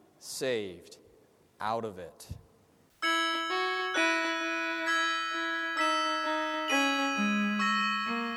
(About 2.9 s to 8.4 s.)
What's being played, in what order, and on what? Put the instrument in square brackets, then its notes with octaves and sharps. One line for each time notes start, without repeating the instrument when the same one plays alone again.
[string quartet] E4 [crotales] E6 G#6 C#7 F#7
[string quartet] F#4
[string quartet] E4 [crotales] F#6 A#6 D#7
[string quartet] E4
[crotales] E6 G#6 B6
[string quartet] E4
[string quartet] D#4 [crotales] E6 B6 E7
[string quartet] D#4
[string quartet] C#4 [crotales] G#6 B6 D#7 F#7
[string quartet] G#3
[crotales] C#6 E6 A#6
[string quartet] A#3